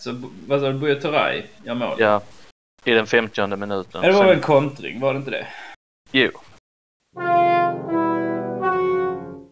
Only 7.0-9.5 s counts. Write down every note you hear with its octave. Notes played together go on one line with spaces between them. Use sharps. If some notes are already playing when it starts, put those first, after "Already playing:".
F2 C3 D#3 G#3 F4
E2 B2 G3 B3 E4
G#1 F#2 C#3 F3 F#4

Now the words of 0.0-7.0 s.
Så vad sa du? Buya Turay gör mål? Ja, i den 50 minuten. Ja, det var väl en kontring, var det inte det? Jo.